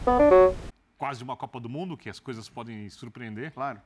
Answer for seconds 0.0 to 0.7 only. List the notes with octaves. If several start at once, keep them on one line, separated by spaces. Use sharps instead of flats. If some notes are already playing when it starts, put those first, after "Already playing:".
B3
D4
F#3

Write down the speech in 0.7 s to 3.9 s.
quase uma Copa do Mundo, que as coisas podem surpreender. Claro.